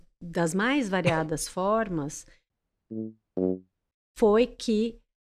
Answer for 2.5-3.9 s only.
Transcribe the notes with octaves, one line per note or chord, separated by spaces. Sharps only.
A2
F#2